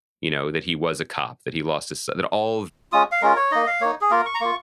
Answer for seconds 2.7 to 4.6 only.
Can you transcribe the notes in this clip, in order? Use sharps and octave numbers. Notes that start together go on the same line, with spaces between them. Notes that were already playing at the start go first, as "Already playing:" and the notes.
G#3 C#4 F4 D#6
F5
G#3 C#4 F4 A#4
C#5
A#3 D#4 D#5
F5
A#3 D#4 C#5
G#4
A#3 F4 A#4
C#6
A#5
A#3 F4 C#6